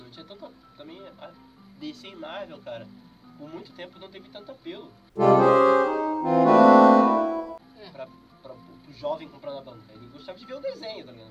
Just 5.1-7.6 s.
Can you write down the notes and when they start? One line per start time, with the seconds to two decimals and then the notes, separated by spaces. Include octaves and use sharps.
5.18 C3 G3 G#3 F4 G4 A4
5.38 C#4 G4 G#4 C5
5.86 D#4
6.22 E3 C4 F4
6.44 A3 A#3 C4 D4 F#4 B4
7.03 E4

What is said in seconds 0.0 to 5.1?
Não tinha tanta. Também a DC e Marvel, cara, por muito tempo não teve tanto apelo